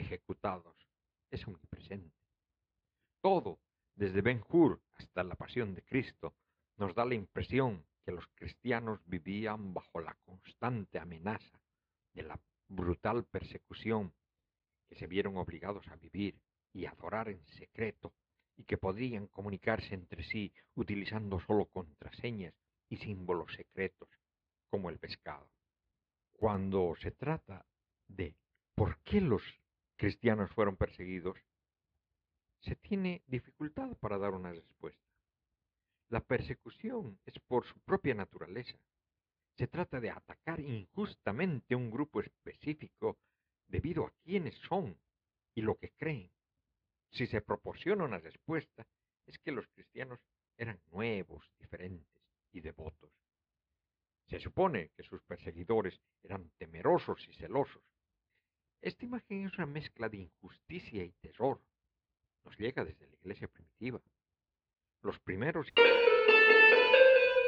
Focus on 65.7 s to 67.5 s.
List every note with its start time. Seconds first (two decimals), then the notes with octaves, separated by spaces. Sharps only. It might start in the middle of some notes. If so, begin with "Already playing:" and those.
65.78 A#4
65.85 B4
66.07 A4
66.29 A4
66.50 A4
66.73 B4
66.93 C5
67.16 B4